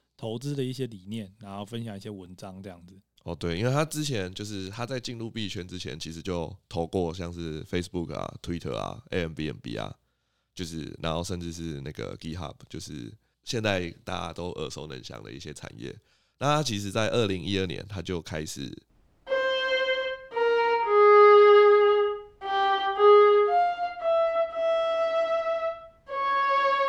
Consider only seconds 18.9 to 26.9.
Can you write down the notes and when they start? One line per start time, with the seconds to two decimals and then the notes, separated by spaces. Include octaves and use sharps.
19.29 C5
20.33 A#4
20.85 G#4
22.44 G4
22.97 G#4
23.48 F5
24.01 E5
24.54 E5
26.12 C#5